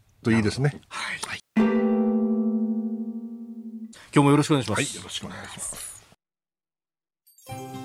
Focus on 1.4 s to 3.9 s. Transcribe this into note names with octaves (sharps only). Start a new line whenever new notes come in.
A3 A#3 G4 B4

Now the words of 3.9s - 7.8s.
今日もよろしくお願いします。はい、よろしくお願いします。